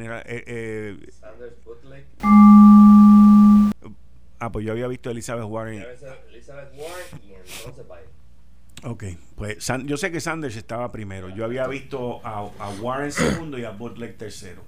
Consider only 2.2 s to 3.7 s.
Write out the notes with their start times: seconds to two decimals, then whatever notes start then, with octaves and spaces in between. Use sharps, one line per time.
2.23 G#3 D6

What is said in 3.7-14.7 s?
Ah, pues yo había visto a Elizabeth Warren. Elizabeth Warren y entonces Biden. Ok, pues yo sé que Sanders estaba primero. Yo había visto a, Warren segundo y a Butler tercero.